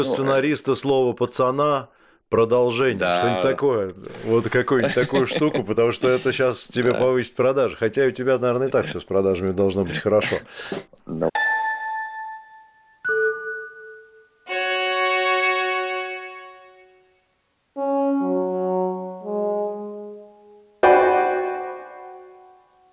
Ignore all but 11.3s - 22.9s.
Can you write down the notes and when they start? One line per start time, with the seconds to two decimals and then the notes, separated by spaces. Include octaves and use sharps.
11.35 A5
13.05 A4 F#6
14.48 F#4 C#5
17.77 C#4
18.21 F#3
19.24 G#3
20.83 F#4 C5 D5 G5 G#5 B5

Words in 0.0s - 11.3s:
ну, сценариста слова пацана продолжение, да. что-нибудь такое, вот какую-нибудь такую штуку, потому что это сейчас тебе повысит продажи, хотя у тебя, наверное, и так все с продажами должно быть хорошо. Ну